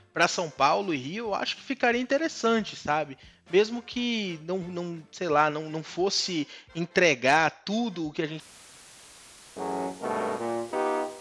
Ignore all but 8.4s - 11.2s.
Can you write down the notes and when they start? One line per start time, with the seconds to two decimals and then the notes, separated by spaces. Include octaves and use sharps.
9.56 A1 F#2 F#3 C#4 G#4
10.01 G#1 G2 B2 A3 A#4
10.38 A#2
10.72 B3 D#4 F4 G4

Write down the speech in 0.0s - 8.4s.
para São Paulo e Rio, acho que ficaria interessante, sabe? mesmo que não, não sei lá, não, não fosse entregar tudo o que a gente